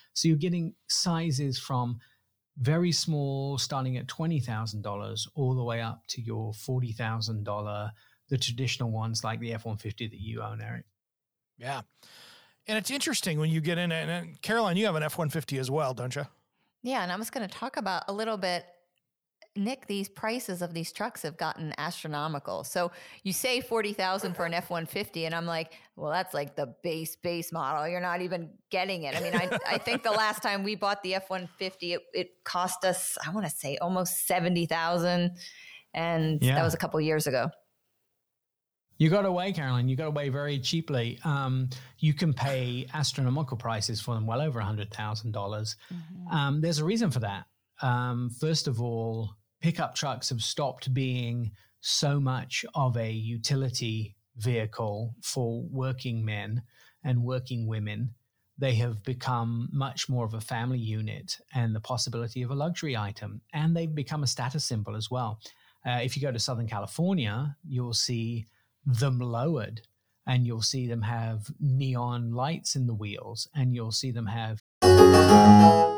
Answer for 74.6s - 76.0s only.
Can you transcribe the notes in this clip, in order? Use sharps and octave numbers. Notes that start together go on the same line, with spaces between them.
F#2 F#4
F#2 G#4
D#3 F#4
G#2 G#4
G#2
E3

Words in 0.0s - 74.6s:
So you're getting sizes from very small starting at $20,000 all the way up to your $40,000 the traditional ones like the F150 that you own Eric. Yeah. And it's interesting when you get in. And Caroline, you have an F 150 as well, don't you? Yeah. And I was going to talk about a little bit. Nick, these prices of these trucks have gotten astronomical. So you say 40,000 for an F-150 and I'm like, well, that's like the base base model. You're not even getting it. I mean, I, I think the last time we bought the F-150, it, it cost us, I want to say almost 70,000 and yeah. that was a couple years ago. You got away, Caroline. You got away very cheaply. Um, you can pay astronomical prices for them, well over $100,000. Mm-hmm. Um, there's a reason for that. Um, first of all, pickup trucks have stopped being so much of a utility vehicle for working men and working women. They have become much more of a family unit and the possibility of a luxury item. And they've become a status symbol as well. Uh, if you go to Southern California, you'll see them lowered. And you'll see them have neon lights in the wheels and you'll see them have